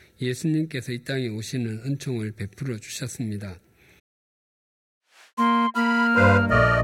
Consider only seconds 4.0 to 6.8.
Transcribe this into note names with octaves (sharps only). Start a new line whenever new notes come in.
A#3 C6
A#3 B5 F6
G2 B4 C5 F5
A#1 A3 D5 D#5 F6